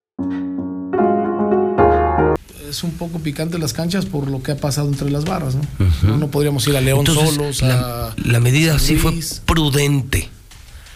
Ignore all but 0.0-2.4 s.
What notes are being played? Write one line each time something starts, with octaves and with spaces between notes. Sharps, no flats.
F#2
F#2
F#4
G#3 F4
F4
G#3
F#4
D#2 F4 G#4
D#3 F#4 A#4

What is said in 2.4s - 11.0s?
es un poco picante las canchas por lo que ha pasado entre las barras, ¿no? No, no podríamos ir a León Entonces, solos, la, a la medida sí fue prudente.